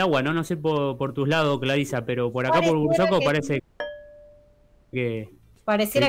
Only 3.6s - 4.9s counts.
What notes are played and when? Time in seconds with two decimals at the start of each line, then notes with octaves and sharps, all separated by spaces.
3.80 D5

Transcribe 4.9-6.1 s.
que... Pareciera